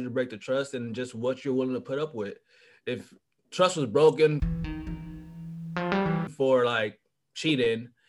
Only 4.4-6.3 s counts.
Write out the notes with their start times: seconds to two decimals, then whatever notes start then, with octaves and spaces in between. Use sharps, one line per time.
4.42 E3
4.64 D#3
4.87 E3
5.76 F3
5.92 G3
6.06 E3